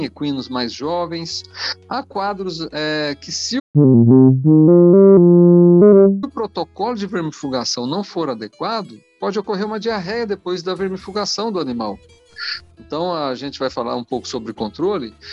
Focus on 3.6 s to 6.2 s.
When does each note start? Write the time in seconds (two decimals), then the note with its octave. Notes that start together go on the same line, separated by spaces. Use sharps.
3.75 D3
3.84 C3
3.94 A#2
4.06 A#2
4.11 C3
4.44 D#3
4.68 F3
4.93 G3
5.17 F3
5.81 G#3
5.92 G3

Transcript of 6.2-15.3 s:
o protocolo de vermifugação não for adequado, pode ocorrer uma diarreia depois da vermifugação do animal. Então a gente vai falar um pouco sobre controle